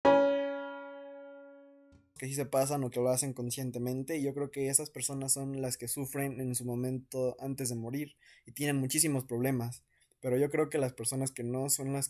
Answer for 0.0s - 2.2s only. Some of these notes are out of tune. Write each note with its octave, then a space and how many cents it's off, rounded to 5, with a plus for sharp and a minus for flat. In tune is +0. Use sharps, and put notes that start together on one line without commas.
C#4 +20 G#5 +0 B5 -35